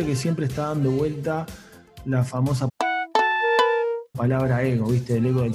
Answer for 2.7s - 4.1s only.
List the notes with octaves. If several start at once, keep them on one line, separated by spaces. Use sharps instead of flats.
E4 F#5
F#4 A4 A5
A#4
B4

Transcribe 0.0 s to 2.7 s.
que siempre está dando vuelta la famosa